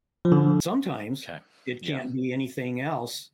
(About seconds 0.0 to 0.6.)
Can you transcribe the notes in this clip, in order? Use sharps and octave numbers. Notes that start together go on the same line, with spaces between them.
F3
D3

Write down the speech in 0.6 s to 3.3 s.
sometimes Okay. it can't be anything else